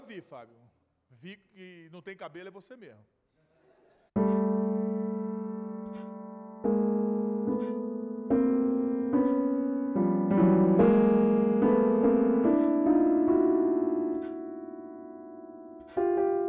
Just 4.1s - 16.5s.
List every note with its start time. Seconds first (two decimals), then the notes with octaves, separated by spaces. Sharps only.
4.16 G3 A3
6.64 G#3 A#3
7.47 A3 B3
8.30 A#3 C4
9.13 B3 C#4
9.95 F3 G3
10.30 G3
10.37 E3 F#3
10.79 G#3 A#3
11.62 A3 B3
12.03 A#3 C4
12.44 D4 E4
12.86 D#4 F4
13.28 E4 F#4
15.97 F4 G4
16.17 F4 G4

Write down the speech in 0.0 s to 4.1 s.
vi, Fábio. Vi que não tem cabelo, é você mesmo.